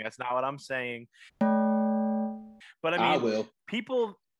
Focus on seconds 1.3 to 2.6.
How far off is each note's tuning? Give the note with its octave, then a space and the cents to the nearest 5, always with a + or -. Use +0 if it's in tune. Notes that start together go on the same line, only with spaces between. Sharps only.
A3 -30 D5 -45 G5 +0